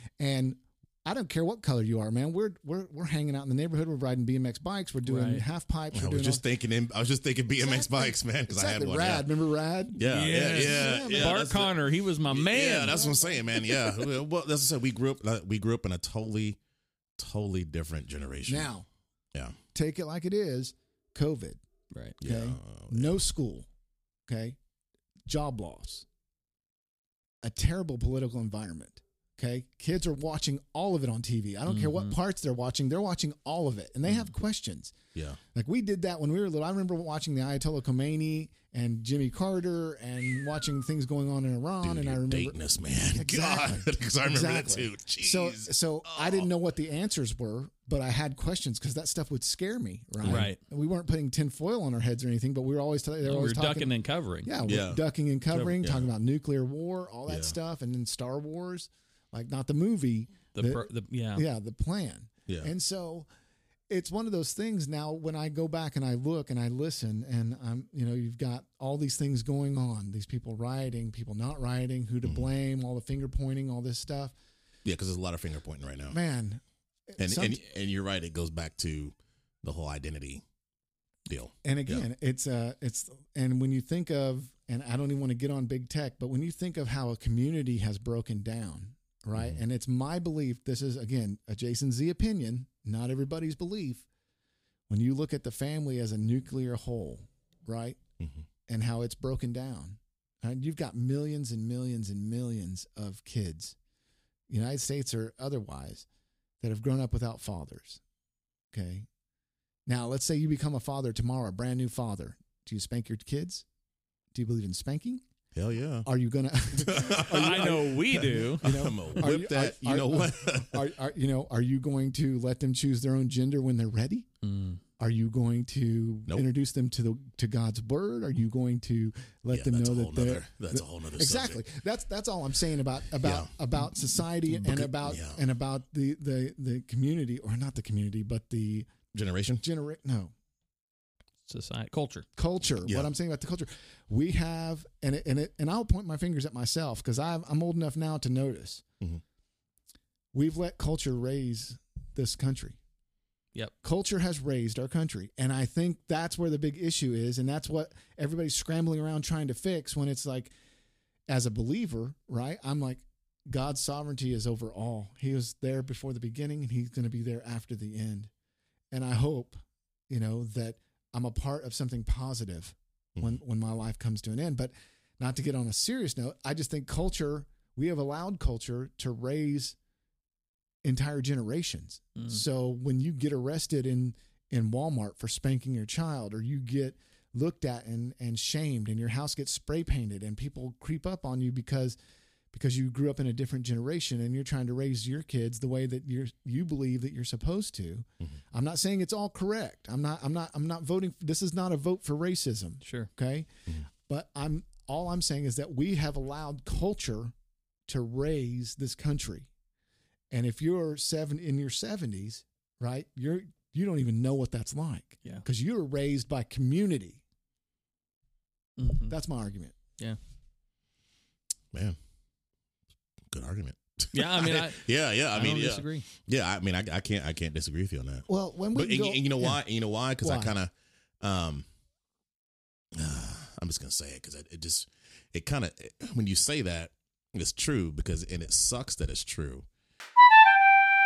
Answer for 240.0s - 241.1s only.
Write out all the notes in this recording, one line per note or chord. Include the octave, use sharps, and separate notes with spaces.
B5
A5
G5
G5